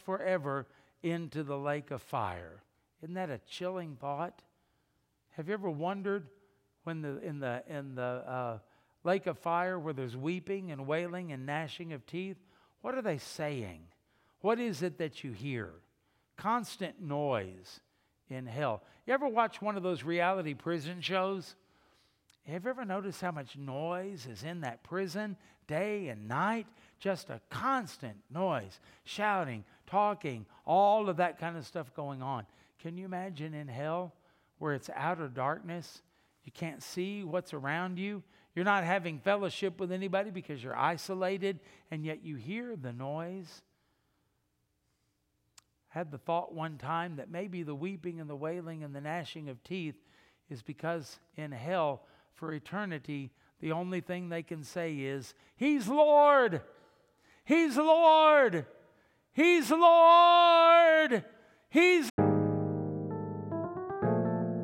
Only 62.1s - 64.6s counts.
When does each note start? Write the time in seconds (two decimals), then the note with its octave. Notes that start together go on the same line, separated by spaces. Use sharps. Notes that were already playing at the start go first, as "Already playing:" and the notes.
62.18 G#2 D#3 G3 A#3 G#4
63.11 A4
63.52 E4
63.64 F4
63.77 F#4
63.90 G4
64.02 A#2 F3 A3 G#4
64.25 A4